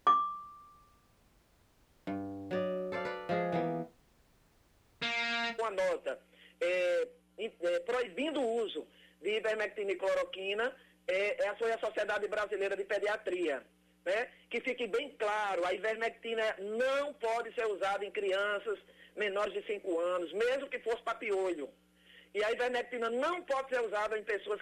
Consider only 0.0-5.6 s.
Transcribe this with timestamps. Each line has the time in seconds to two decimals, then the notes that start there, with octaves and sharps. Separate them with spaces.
0.07 D6
2.07 G2
2.51 F#3 D5 D#5
2.92 A4 C5 D5 F5
3.05 B4 D5
3.29 F3 G#3 G#4
3.52 E3 A#3 B3
5.02 A#3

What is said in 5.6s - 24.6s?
uma nota é, é, proibindo o uso de ivermectina e cloroquina é, é, foi a Sociedade Brasileira de Pediatria. Né? Que fique bem claro, a ivermectina não pode ser usada em crianças menores de 5 anos, mesmo que fosse para piolho. E a ivermectina não pode ser usada em pessoas